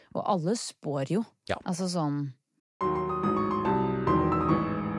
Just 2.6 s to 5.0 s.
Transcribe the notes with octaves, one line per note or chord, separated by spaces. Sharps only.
D#2 D#3 F#3 C6
C6
D#6
A1 G#2 F#3 D#6
C#6
C6
C2 C3 F#3 A5
E1 E2 D#3 F#3 C6
E6
D#6
A1 G#2 E3 C#6